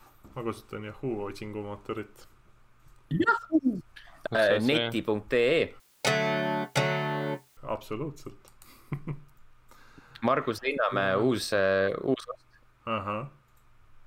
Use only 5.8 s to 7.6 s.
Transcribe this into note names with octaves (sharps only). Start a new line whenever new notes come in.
D3 F#3 A3
D3 F#3 A3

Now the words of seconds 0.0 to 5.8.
ma kasutan Yahoo otsingumootorit. Äh, neti.ee.